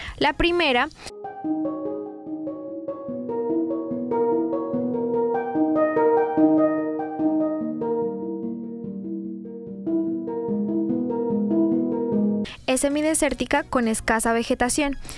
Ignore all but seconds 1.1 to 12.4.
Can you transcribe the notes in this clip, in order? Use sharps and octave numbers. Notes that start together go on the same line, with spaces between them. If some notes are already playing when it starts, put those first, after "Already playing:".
Already playing: G#4
G5
D#4
C#5
G#4
G5
D#4
C#5
E4
C#5
B3
A#4
E4
C#5
B3
A#4
E4
C#5
B3
A#4
A#4
G5
D#4
D#5
A#4
G5
D#4
D#5
A#4
G5
D#4
D#5
A#3
A#4
G3
E4
A#3
A#4
G3
E4
A#3
A#4
G3
E4
B3
A#4
G#3
E4
B3
A#4
G#3
E4
B3
A#4
G#3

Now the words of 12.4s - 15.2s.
es semidesértica con escasa vegetación